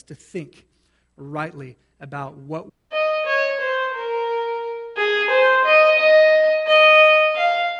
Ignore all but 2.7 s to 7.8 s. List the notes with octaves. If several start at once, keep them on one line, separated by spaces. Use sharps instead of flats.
D#5
C#5
C5
A#4
G#4
C5
D#5
D#5
D#5
F5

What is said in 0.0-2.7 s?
to think rightly about what